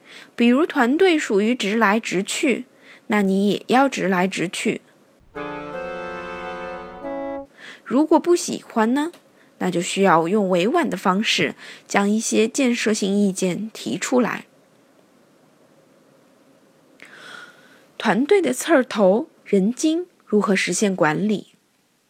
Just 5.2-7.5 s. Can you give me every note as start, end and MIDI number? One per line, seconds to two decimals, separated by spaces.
5.35 5.72 50
5.35 7.02 53
5.35 5.59 68
5.35 7.02 69
5.73 7.22 54
5.73 7.22 59
5.73 6.75 72
7.03 7.40 61
7.03 7.36 64